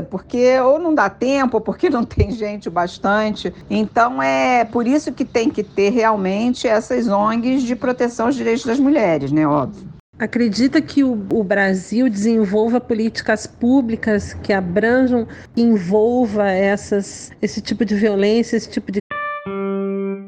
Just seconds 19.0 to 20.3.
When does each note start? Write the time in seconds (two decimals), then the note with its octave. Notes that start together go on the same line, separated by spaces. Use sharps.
19.11 D5
19.46 G3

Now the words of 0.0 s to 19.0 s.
porque ou não dá tempo, ou porque não tem gente bastante. Então é por isso que tem que ter realmente essas ONGs de proteção aos direitos das mulheres, né? Óbvio. Acredita que o, o, Brasil desenvolva políticas públicas que abranjam, que envolva essas, esse tipo de violência, esse tipo de